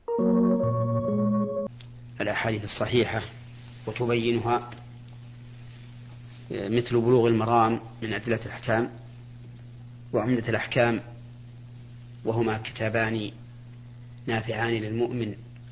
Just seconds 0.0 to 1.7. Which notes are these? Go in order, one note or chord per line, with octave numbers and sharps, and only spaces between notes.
A#4
F#3 A#3 C#5
A#2 C#5
G#3 C#5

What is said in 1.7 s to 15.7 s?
الأحاديث الصحيحة وتبينها مثل بلوغ المرام من أدلة الأحكام وعمدة الأحكام وهما كتابان نافعان للمؤمن